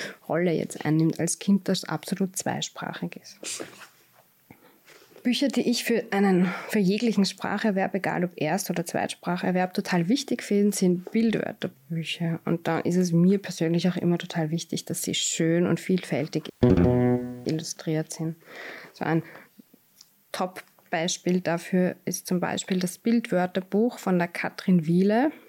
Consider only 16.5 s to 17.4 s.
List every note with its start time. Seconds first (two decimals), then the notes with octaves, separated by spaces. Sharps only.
16.63 B2
16.70 F#2
16.77 F2
16.84 B2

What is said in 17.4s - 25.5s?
illustriert sind. So ein Top-Beispiel dafür ist zum Beispiel das Bildwörterbuch von der Katrin Wiele.